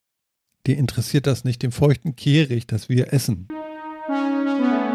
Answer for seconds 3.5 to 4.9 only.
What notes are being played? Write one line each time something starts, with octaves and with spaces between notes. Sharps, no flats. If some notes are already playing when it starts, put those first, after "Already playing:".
Already playing: D#4
C#4
C#4
B3
A3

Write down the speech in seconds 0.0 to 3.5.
Die interessiert das nicht, den feuchten Kehricht, dass wir essen.